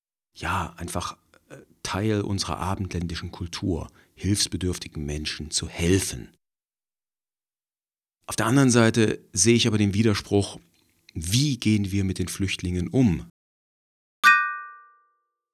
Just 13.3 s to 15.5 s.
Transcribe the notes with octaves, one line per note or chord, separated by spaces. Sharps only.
D6 F#6 G6 A#6 D#7